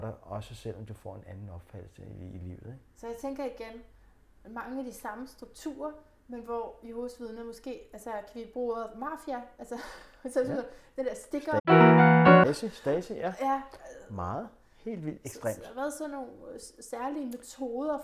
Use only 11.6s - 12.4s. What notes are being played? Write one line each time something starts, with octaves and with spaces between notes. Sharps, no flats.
E3 E4 F#4 A#4
A#3 A#5
F5 F#5
F3 D4 F#4 C#5 F#6